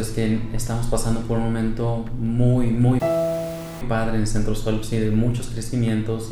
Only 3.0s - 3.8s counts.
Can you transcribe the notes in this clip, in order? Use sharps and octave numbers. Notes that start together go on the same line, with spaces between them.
E3 E5